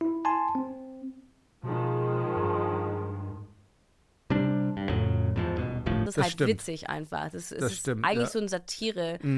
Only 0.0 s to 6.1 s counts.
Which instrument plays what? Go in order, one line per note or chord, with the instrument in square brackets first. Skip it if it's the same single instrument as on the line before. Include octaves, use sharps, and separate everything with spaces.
[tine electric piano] E4
G#5 A5 C6
C4
[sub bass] B2 [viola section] D#3 F3 G#3
[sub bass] G2
[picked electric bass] C3 G3 D4
G2
F2 A2 C#3 F#3
E2 G#2 F3
D#1 B2
G1 D#2 A2 F3